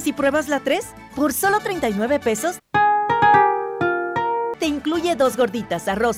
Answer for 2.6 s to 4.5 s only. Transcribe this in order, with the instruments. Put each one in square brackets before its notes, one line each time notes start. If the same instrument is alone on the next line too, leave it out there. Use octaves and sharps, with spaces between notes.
[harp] G#4
A#4
G#4
G4
F4
A#4